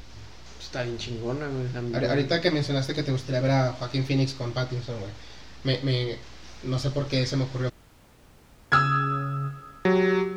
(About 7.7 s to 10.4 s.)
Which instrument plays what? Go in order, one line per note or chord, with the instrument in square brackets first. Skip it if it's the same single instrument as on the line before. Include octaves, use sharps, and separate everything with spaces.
[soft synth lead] C#3 [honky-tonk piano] D#6 E6 G#6
[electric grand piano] F#3 [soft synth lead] G4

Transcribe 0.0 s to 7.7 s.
está bien chingona, güey. también. Ahorita que mencionaste que te gustaría ver a Joaquín Phoenix con Pattinson, güey. Me, me, no sé por qué se me ocurrió.